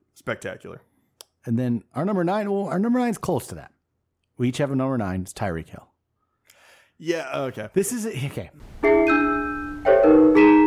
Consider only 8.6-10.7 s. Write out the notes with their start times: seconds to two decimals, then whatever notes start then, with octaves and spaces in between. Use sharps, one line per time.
8.83 D4 E4 G#4 E5 C7
9.07 D4 E6 G6 D#7
9.85 G4 A4 C5 C#5 E5 G5
10.03 D#4 A#4 B4
10.35 D#4 G#4 A#5 B6 D#7 E7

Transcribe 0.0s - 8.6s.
spectacular. And then our number nine, well, our number nine's close to that. We each have a number nine. It's Tyreek Hill. Yeah, okay. This is okay.